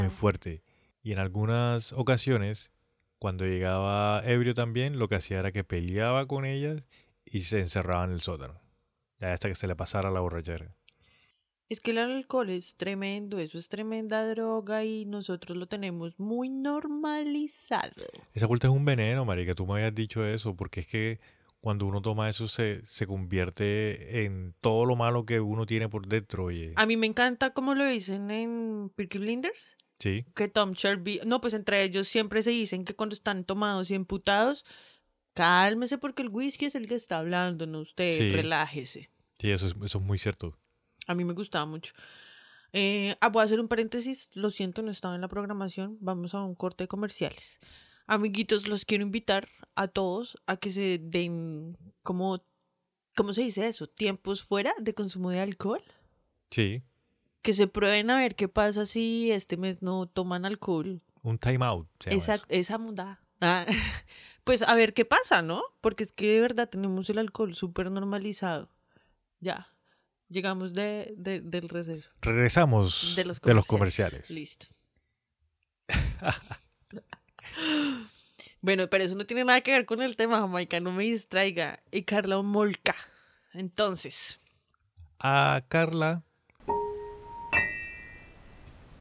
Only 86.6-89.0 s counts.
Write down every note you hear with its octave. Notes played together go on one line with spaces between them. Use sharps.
G#4 A#5
A#6 B6 D7 E7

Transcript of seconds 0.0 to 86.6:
muy fuerte. Y en algunas ocasiones, cuando llegaba ebrio también, lo que hacía era que peleaba con ellas y se encerraba en el sótano. Ya hasta que se le pasara la borrachera. Es que el alcohol es tremendo, eso es tremenda droga y nosotros lo tenemos muy normalizado. Esa vuelta es un veneno, marica. Tú me habías dicho eso, porque es que cuando uno toma eso se, se convierte en todo lo malo que uno tiene por dentro, oye. A mí me encanta como lo dicen en Peaky Blinders, Sí, que Tom Shelby, no, pues entre ellos siempre se dicen que cuando están tomados y emputados, cálmese porque el whisky es el que está hablando, no usted, Sí. relájese. sí, eso es, eso es muy cierto. A mí me gustaba mucho. Eh, ah, voy a hacer un paréntesis, lo siento, no estaba en la programación, vamos a un corte de comerciales. Amiguitos, los quiero invitar a todos a que se den como, ¿cómo se dice eso? Tiempos fuera de consumo de alcohol. Sí, Que se prueben a ver qué pasa si este mes no toman alcohol. un time out. se llama Esa, eso. esa muda. Ah, pues a ver qué pasa, ¿no? Porque es que de verdad tenemos el alcohol súper normalizado. Ya, llegamos de, de- del receso. Regresamos De los de los comerciales. comerciales. Listo. bueno, pero eso no tiene nada que ver con el tema, Jamaica, no me distraiga. Y Carla Molca. Entonces, A Carla